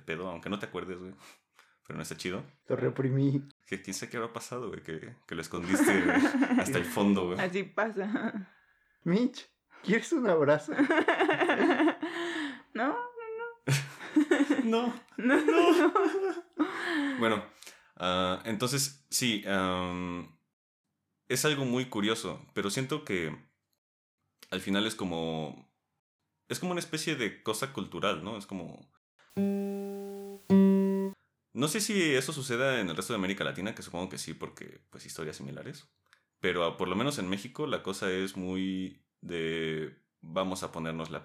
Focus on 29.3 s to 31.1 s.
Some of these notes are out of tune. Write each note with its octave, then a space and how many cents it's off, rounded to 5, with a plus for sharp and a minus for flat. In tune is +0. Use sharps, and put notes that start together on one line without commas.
G3 +25
G3 -20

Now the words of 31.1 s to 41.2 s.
No sé si eso suceda en el resto de América Latina, que supongo que sí, porque pues historias similares. Pero por lo menos en México la cosa es muy de... Vamos a ponernos la